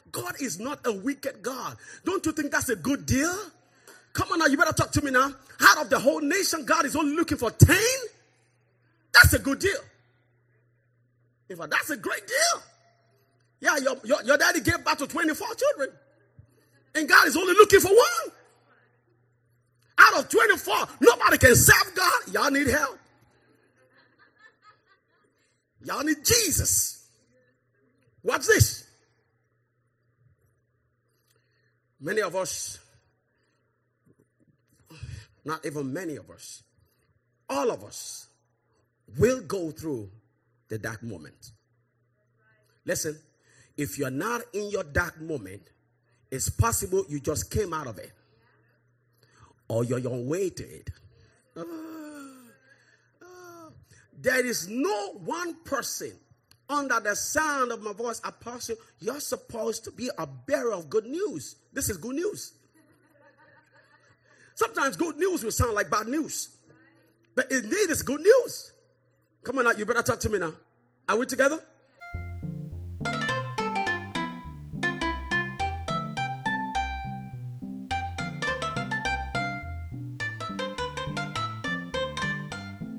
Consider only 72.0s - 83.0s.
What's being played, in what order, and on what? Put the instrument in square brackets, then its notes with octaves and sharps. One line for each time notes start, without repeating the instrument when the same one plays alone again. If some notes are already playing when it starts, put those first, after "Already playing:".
Already playing: [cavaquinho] F5
[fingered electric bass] F2
D3 F3
F2
[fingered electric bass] D3 A3 C4 [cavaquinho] F5
[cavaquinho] E5
D5
[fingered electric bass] B2 [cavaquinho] C5
[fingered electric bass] G3 B3 [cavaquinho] A4
[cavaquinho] G4
[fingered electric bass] G2 [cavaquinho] F4
[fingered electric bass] F3 B3 [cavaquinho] E4
[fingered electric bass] D2
D3 G3 C4
[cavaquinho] F4
[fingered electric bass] C2 [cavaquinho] E4
[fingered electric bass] C3 G3 [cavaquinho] F4
[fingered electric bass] E2 [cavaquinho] G4
[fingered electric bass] D3 F3 A3 [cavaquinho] E5
[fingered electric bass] C3 [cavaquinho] G5
[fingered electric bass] G3 C4 [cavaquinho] A5
[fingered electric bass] C2 [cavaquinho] G5
[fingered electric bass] C3 G3
B2
G3 C4
[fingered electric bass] F2 [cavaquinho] G5
[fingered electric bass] D3 F3 B3 [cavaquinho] F5
[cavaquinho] D5
[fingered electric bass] D2 [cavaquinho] C5
[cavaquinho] E5
[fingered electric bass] C3 G3 B3 [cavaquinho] F5
[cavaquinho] A5
[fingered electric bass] C2 [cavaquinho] G5
[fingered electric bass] C3 G3 D4 [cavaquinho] F5
[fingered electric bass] E2
B2 B3 D4
[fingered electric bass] A2 [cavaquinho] D5
[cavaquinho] E5
[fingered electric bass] G3 D4
[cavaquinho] C5
[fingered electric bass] D2 [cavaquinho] B4
[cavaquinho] C5
[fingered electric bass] D3 G3 D4
[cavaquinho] F5
[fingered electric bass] A2 [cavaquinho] E5
[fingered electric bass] F3 C4 [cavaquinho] D5
[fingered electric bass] D2 [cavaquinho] C5
[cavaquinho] C5
[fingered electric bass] D3 G3 [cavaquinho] D5
[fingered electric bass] G2 [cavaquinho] F5
[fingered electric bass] E3 A3 C4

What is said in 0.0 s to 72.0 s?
God is not a wicked God. Don't you think that's a good deal? Come on now, you better talk to me now. Out of the whole nation, God is only looking for 10? That's a good deal. In fact, that's a great deal. Yeah, your, your, your daddy gave birth to 24 children. And God is only looking for one. Out of 24, nobody can serve God. Y'all need help. Y'all need Jesus. Watch this. Many of us, not even many of us, all of us will go through the dark moment. Listen, if you're not in your dark moment, it's possible you just came out of it or you're on way to it. There is no one person under the sound of my voice, apostle, you're supposed to be a bearer of good news. This is good news. Sometimes good news will sound like bad news, but indeed it's good news. Come on now, you better talk to me now. Are we together?